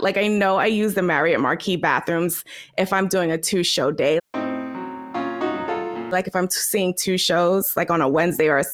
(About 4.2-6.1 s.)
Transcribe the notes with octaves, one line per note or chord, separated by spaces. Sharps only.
A2 C4 D#4
F#3
A#2 C#4 F4
D#4 F#4
F#3
F4 A4
A#2